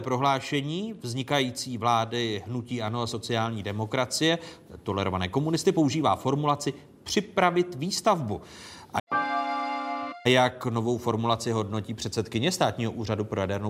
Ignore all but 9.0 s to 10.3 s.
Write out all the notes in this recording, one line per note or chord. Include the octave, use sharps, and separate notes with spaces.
C4 D4 F5 G#5 D6 G6